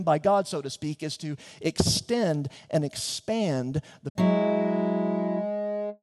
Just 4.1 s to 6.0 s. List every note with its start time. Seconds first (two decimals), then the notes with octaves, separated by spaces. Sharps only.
4.18 F#3 G#3 E4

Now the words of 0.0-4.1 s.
by God, so to speak, is to extend and expand the